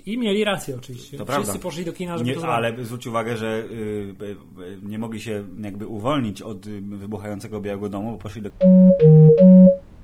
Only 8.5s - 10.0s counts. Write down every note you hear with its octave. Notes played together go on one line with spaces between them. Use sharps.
F#3
D#3
F#3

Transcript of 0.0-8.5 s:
I mieli rację oczywiście. To wszyscy prawda. poszli do kina, żeby Nie, to zobaczyć. ale zwróć uwagę, że y, y, y, nie mogli się jakby uwolnić od y, wybuchającego Białego Domu, bo poszli do